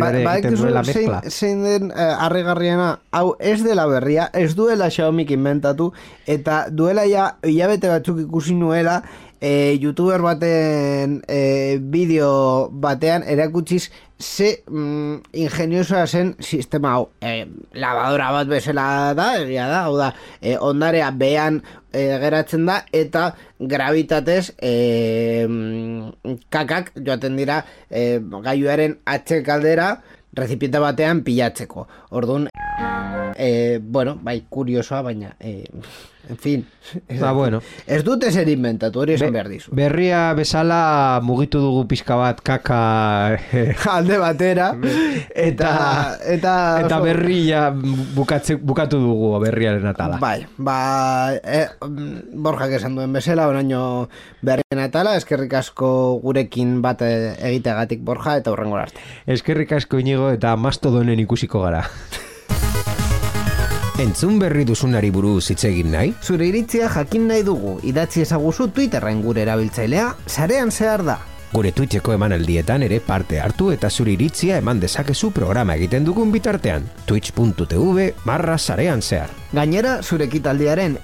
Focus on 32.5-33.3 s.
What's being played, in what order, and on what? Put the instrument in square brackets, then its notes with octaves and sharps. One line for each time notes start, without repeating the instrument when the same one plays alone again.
[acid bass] D#1 [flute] G#5
[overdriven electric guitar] G2 [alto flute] A#3
[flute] C5 [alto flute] F5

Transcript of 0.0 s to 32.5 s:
Ba- bere egiten badakizu duela zein, mezkla. zein den eh, harrigarriena, hau ez dela berria, ez duela Xiaomik inventatu, eta duela ja hilabete batzuk ikusi nuela, eh, youtuber baten eh, bideo batean erakutsiz ze mm, ingeniosoa zen sistema hau. Eh, lavadora bat bezala da, egia da, hau da, eh, ondarea behan eh, geratzen da, eta gravitatez eh, mm, kakak joaten dira eh, gaiuaren atxe kaldera, recipiente batean pilatzeko. Orduan,